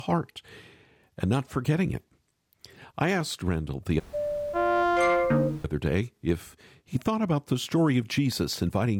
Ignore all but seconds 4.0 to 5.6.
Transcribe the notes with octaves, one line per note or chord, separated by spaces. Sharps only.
D5
F4 D5
C5 C6 D6 C7
D3 A#3 D#4